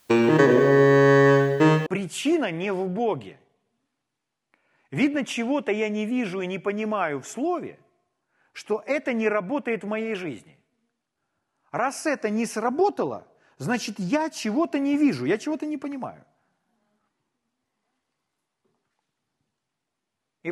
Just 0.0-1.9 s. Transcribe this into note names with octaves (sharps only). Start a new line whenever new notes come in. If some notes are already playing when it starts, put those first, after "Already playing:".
A#2
D#3
C#3
B2
C#3
D#3